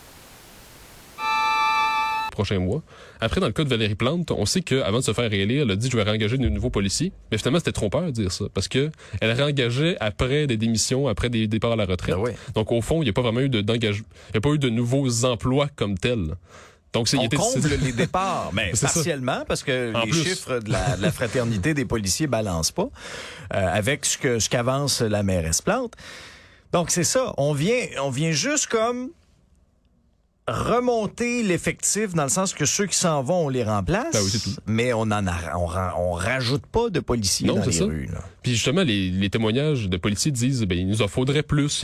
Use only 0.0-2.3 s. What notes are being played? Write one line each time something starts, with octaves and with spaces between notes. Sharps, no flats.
A5 D6 E6